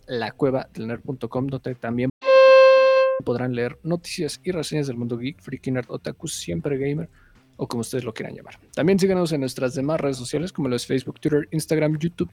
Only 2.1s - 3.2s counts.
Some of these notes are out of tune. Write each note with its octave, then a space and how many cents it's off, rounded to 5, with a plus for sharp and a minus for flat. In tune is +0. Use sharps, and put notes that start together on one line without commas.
C5 +15